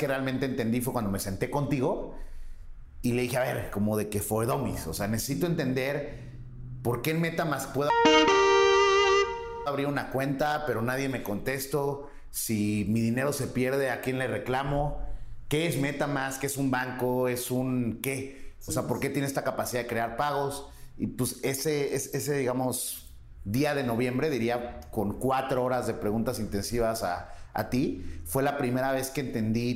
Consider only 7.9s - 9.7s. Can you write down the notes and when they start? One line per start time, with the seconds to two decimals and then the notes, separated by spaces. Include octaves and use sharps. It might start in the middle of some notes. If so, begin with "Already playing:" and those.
Already playing: A#4
8.06 D#4
8.28 G4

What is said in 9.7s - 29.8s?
abrir una cuenta, pero nadie me contestó, si mi dinero se pierde, ¿a quién le reclamo? ¿Qué es MetaMask? ¿Qué es un banco? ¿Es un qué? O sea, ¿por qué tiene esta capacidad de crear pagos? Y pues ese, ese digamos, día de noviembre, diría con cuatro horas de preguntas intensivas a, ti, fue la primera vez que entendí,